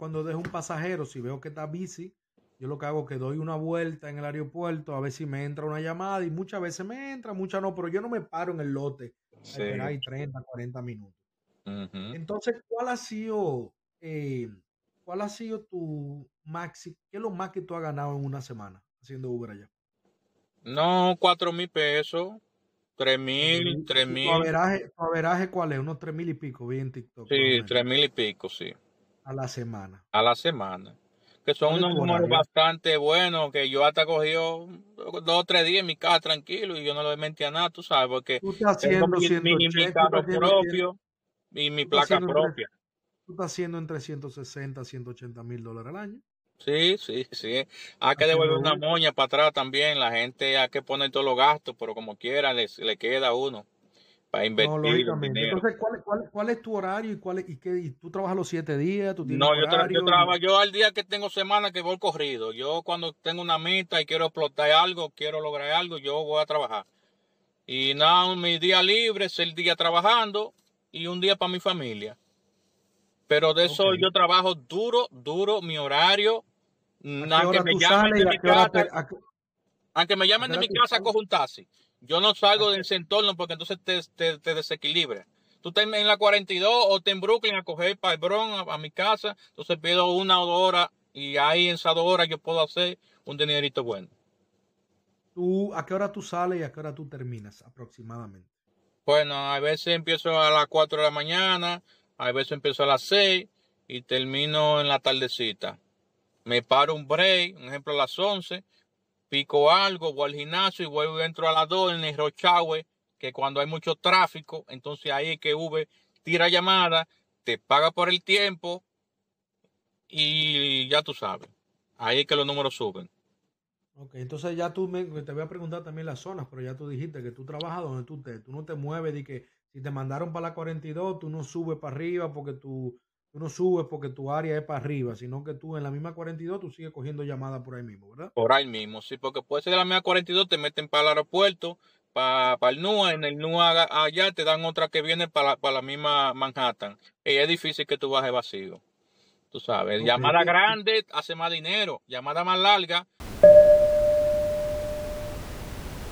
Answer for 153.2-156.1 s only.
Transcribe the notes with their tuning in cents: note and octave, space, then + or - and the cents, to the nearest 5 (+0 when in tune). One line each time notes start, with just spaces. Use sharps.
D5 +30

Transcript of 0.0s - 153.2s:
cuando dejo un pasajero, si veo que está busy, yo lo que hago es que doy una vuelta en el aeropuerto a ver si me entra una llamada y muchas veces me entra, muchas no, pero yo no me paro en el lote a Sí. esperar ahí 30, 40 minutos. Entonces, ¿cuál ha sido, eh, cuál ha sido tu maxi, qué es lo más que tú has ganado en una semana haciendo Uber allá? No, cuatro mil pesos, tres Cuatro mil, mil. tres ¿Y tu mil, averaje, tu averaje cuál es? Unos tres mil y pico, vi en TikTok, sí, menos, tres mil y pico, sí, a la semana. a la semana. Que son ¿Cuál es unos números bastante buenos que yo hasta cogió dos o tres días en mi casa tranquilo y yo no le mentía nada, tú sabes, porque Tú estás tengo haciendo mi, mi, mi 180, tú carro propio y mi placa haciendo propia. tú estás haciendo entre 160 180 mil dólares al año Sí, sí, sí. Hay que devolver una moña para atrás también. La gente hay que poner todos los gastos, pero como quiera les, le queda uno para No, invertir dinero. Entonces, ¿cuál, cuál, cuál es tu horario y cuál es, y qué, y tú trabajas los siete días, tú No, yo, tra- trabajo, yo al día que tengo semana que voy corrido. Yo cuando tengo una meta y quiero explotar algo, quiero lograr algo, yo voy a trabajar. Y nada, mi día libre es el día trabajando y un día para mi familia. Pero de eso yo trabajo duro, duro, mi horario. ¿A qué Aunque me llamen de mi casa, cojo un taxi. Yo no ¿A salgo de ese entorno porque entonces te, te, te desequilibra. Tú estás en la 42 o estás en Brooklyn a coger para el Bronx, a, a mi casa. Entonces pido una o dos horas y ahí en esas dos horas yo puedo hacer un dinerito bueno. tú, ¿A qué hora tú sales y a qué hora tú terminas aproximadamente? Bueno, a veces empiezo a las 4 de la mañana, a veces empiezo a las 6 y termino en la tardecita. Me paro un break, un ejemplo a las 11, pico algo, voy al gimnasio y vuelvo dentro a las 2 en el hour, que cuando hay mucho tráfico, entonces ahí es que Uber tira llamada, te paga por el tiempo y ya tú sabes. Ahí es que los números suben. Ok, entonces ya tú me, te voy a preguntar también las zonas, pero ya tú dijiste que tú trabajas donde tú estés, tú no te mueves de que si te mandaron para la 42, tú no subes para arriba porque tú, tú no subes porque tu área es para arriba, sino que tú en la misma 42 tú sigues cogiendo llamadas por ahí mismo, ¿verdad? Por ahí mismo, sí, porque puede ser de la media 42, te meten para el aeropuerto, para, el NUA, en el NUA allá te dan otra que viene para, la- para la misma Manhattan. Y es difícil que tú bajes vacío, tú sabes. Llamada ¿qué- grande hace más dinero, llamada más larga,